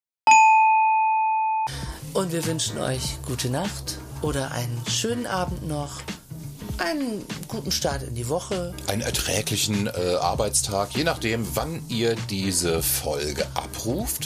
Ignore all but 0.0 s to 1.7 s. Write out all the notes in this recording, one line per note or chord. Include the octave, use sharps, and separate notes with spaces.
A5 D#7